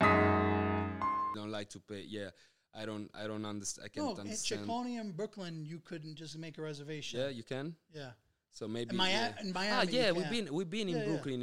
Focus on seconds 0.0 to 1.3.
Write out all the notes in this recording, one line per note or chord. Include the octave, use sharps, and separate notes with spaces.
F#2 G#3 D#4 D#6 B6
C6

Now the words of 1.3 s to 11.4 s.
don't like to pay. Yeah, I don't, I don't understand. I can't No, understand. Ciccone in Brooklyn, you couldn't just make a reservation. Yeah, you can. yeah. So maybe In, Mia- in Ah, Miami, you yeah, we've been we've been in Yeah, yeah. Brooklyn